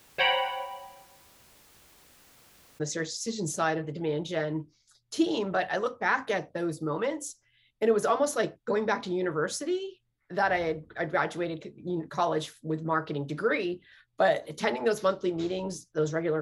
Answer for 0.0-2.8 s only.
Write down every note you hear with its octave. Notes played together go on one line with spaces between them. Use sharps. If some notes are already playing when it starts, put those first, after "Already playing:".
C5 C#5 F#5 G5 A#5 B5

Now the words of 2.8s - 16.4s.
the Sirius Decisions side of the demand gen team. But I look back at those moments and it was almost like going back to university that I had I graduated college with marketing degree, but attending those monthly meetings, those regular